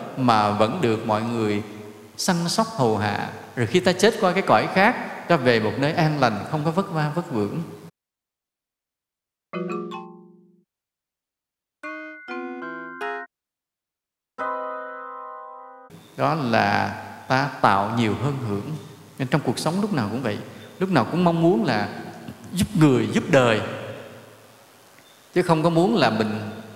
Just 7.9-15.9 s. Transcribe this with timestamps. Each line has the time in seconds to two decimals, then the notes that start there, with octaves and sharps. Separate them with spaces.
9.53 F3 G3 F4 F#4 B4
9.68 A3 F4 G#4 D6
9.91 G5 A5 C6 C#6
11.83 D#4 C#6 F#6 C7
12.28 B3 C4 F4
12.62 E3 C6 F6 G6
13.01 G#4 F5 A#5 E6 F#6 A#6
14.38 C4 B4 D#5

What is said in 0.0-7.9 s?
mà vẫn được mọi người săn sóc hầu hạ. Rồi khi ta chết qua cái cõi khác, ta về một nơi an lành, không có vất vả, vất vưởng.